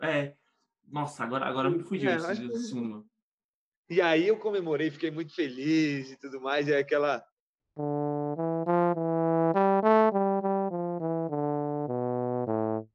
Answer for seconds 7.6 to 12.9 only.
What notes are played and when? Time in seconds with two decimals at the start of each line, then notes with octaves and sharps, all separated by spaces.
7.78 D3
8.37 E3
8.66 F3
8.95 E3
9.54 G3
9.83 A3
10.12 G3
10.42 G3
10.71 F3
11.00 E3
11.29 D3
11.88 B2
12.47 A2